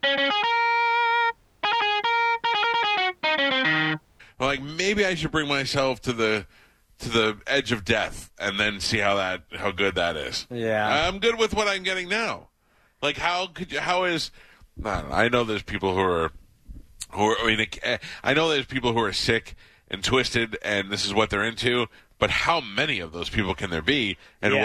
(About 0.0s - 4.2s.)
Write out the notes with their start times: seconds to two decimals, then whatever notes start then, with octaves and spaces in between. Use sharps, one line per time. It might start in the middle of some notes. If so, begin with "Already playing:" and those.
0.04 C#4
0.18 C#4
0.30 G#4
0.44 A#4
1.64 G#4
1.73 A#4
1.82 G#4
2.04 A#4
2.45 A#4
2.55 G#4
2.64 A#4
2.74 A#4
2.84 G#4
2.97 F#4
3.24 D#4
3.38 C#4
3.51 C4
3.65 D#3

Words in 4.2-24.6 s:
I'm like maybe I should bring myself to the to the edge of death and then see how that how good that is. Yeah. I'm good with what I'm getting now. Like how could you? How is? I, know, I know there's people who are who are. I mean, eh, I know there's people who are sick and twisted, and this is what they're into. But how many of those people can there be, and Yeah.